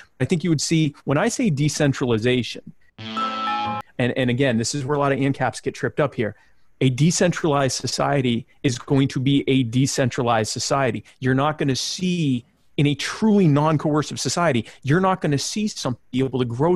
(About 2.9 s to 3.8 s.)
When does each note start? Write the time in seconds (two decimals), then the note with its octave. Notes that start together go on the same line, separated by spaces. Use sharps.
2.99 A2
3.17 C4 C#4 E6
3.47 G#5 A6 D#7
3.64 A1 C5 C6